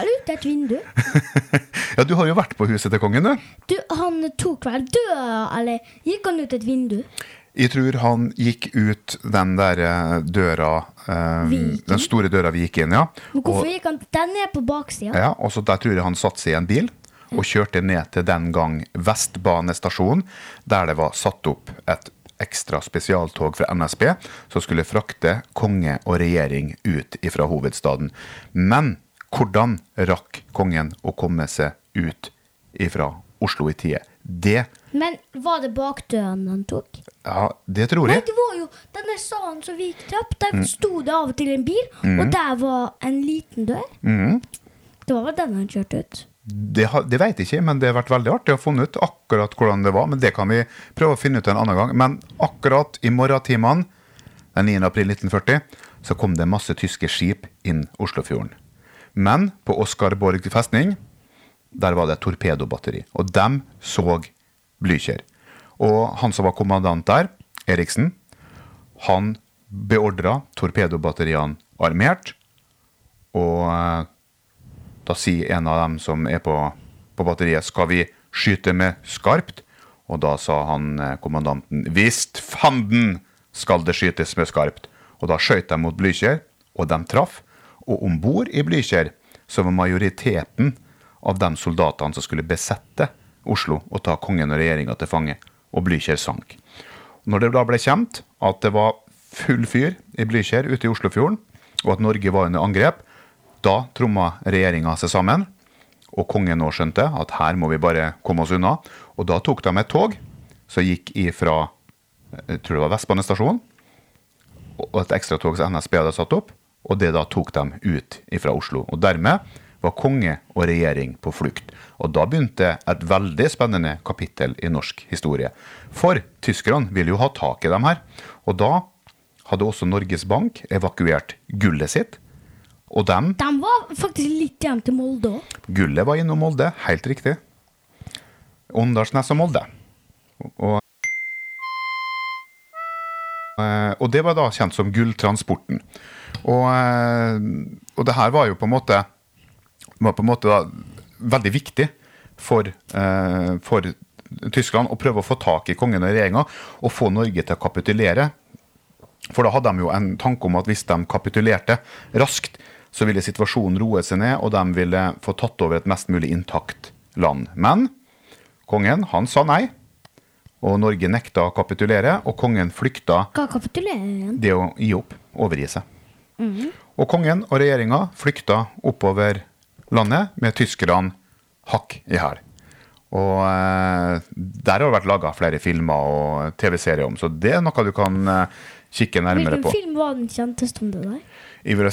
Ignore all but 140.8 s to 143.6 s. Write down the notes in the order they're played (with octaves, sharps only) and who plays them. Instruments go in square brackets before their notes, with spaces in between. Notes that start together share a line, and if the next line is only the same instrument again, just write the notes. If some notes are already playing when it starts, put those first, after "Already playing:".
[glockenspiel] C7
[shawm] C6
E5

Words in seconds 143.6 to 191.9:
eh, og det var da kjent som gulltransporten. Og, eh, og det her var jo på en måte, var på en måte veldig viktig for, eh, for Tyskland å prøve å få tak i kongen og regjeringa og få Norge til å kapitulere. For da hadde de jo en tanke om at hvis de kapitulerte raskt, så ville situasjonen roe seg ned, og de ville få tatt over et mest mulig intakt land. Men kongen, han sa nei, og Norge nekta å kapitulere, og kongen flykta Hva kapitulerer det å gi opp, overgi seg. Og kongen og regjeringa flykta oppover landet med tyskerne hakk i hæl. Og eh, der har det vært laga flere filmer og TV-serier om, så det er noe du kan eh, kikke nærmere Hvilken på. film var den kjenteste om det der? Jeg vil ha